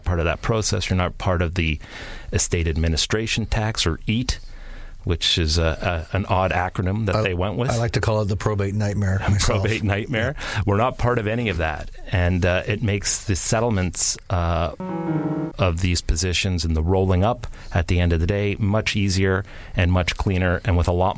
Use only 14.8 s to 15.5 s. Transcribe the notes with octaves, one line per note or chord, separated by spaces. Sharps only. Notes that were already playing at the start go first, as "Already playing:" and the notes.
Already playing: F#3
E3
D#3
D3
D#3
E3